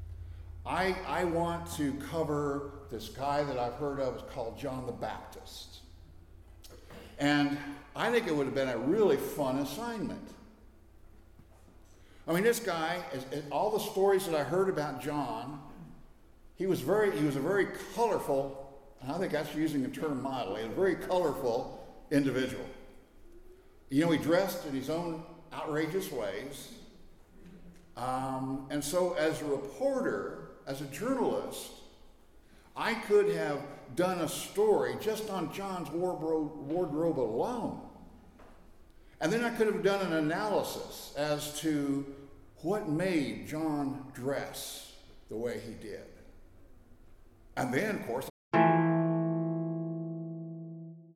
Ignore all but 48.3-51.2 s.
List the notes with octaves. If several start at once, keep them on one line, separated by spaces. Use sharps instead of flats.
E3 F3 A3